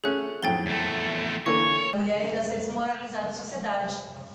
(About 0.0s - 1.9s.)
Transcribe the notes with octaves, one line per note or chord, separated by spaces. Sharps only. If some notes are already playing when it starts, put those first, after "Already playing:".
A3 C#4 G#4 F#6
B1 F2 A2 G5 A6 G7
E2 A3
D3 E3 A#3 C#5 C#6